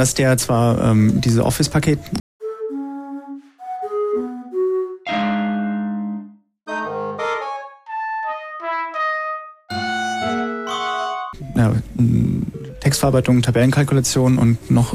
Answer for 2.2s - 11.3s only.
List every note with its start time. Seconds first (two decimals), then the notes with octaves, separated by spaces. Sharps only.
2.41 A4
2.69 C#4
3.60 F#5
3.82 G#4
4.15 B3
4.52 F#4
5.07 G#3 D4 D#4 E5 F5
6.68 A3 D#4 D#6 G6
6.84 G#2 D#3
7.19 A4 A#4 D#5 C6 D6 D#6
7.41 C#5 G#5
7.88 A5
8.25 D#5
8.62 E4
8.94 D#5
9.70 A2 F4 F#5 F#6
10.21 A#3 G#4 E5
10.67 F#5 C6 C#6 D#6